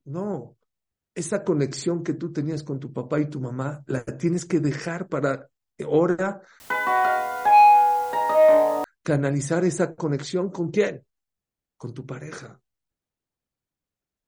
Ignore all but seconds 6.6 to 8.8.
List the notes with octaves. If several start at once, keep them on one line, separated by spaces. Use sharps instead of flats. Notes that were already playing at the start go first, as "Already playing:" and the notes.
B4
F#4
F5
G#5
A#5
D#5
D3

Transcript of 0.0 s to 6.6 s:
no esa conexión que tú tenías con tu papá y tu mamá, la tienes que dejar para ahora